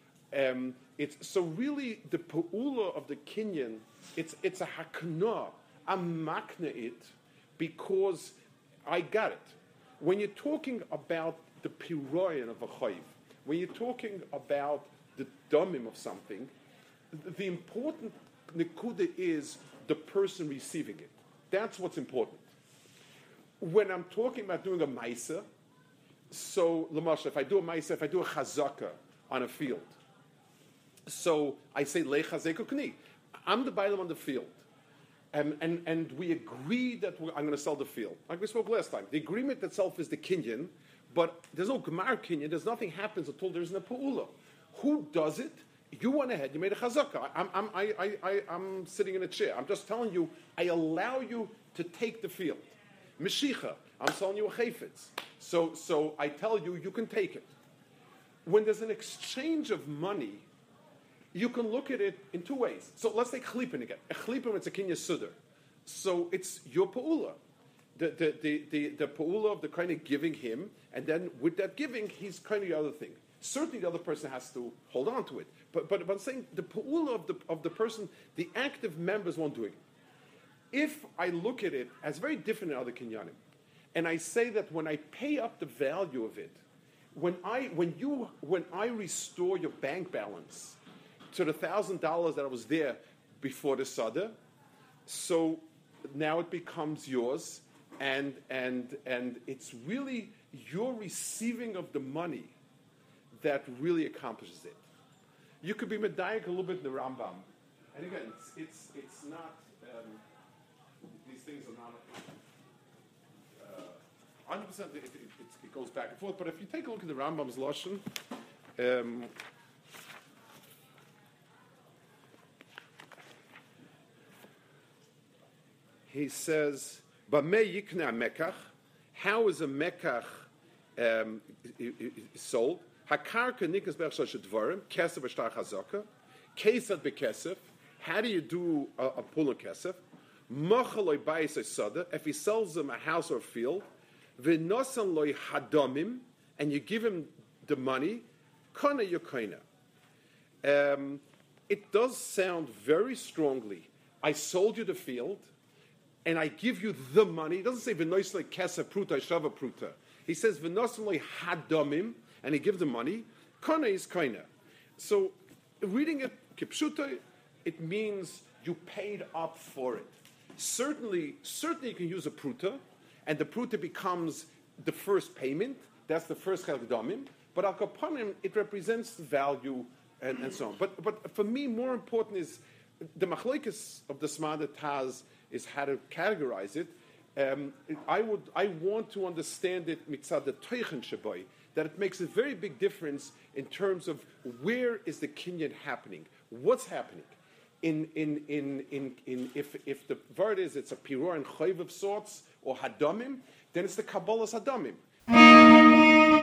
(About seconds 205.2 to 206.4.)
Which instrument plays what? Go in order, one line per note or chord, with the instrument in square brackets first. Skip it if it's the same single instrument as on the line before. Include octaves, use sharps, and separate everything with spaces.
[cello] A#3 D#4
D#4